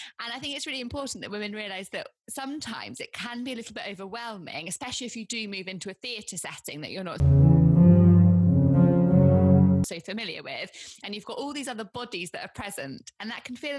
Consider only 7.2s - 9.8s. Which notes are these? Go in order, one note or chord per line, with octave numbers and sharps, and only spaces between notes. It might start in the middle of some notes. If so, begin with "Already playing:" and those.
Already playing: E2 C#3
E3
G2 F3
F2 C#3
F3
F#2 C#3 F#3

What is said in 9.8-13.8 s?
so familiar with, and you've got all these other bodies that are present, and that can feel a